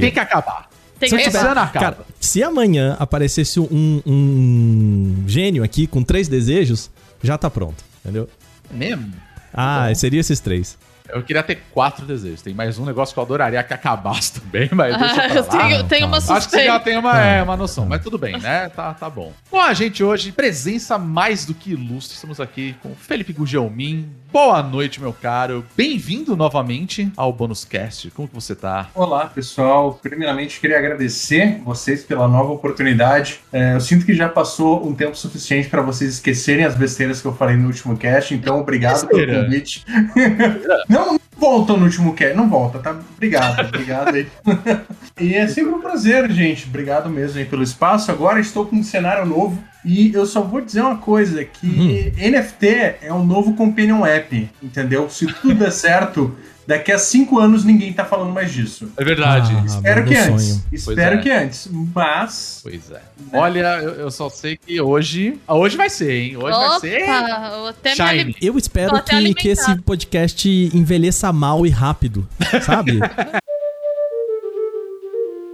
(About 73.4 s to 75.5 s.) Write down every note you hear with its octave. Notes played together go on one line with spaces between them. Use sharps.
D5
D5
D5
D5
A#4
A4
G4
G4
A4
G4
G4
A#4
F4